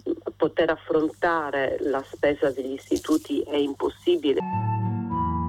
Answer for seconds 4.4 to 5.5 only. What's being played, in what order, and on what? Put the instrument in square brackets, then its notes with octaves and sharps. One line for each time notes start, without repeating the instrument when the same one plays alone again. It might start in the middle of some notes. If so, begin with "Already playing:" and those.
Already playing: [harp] F#3 [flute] A5
[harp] A2
F#3 A#3
[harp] E2 [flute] B5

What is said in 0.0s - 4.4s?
poter affrontare la spesa degli istituti è impossibile.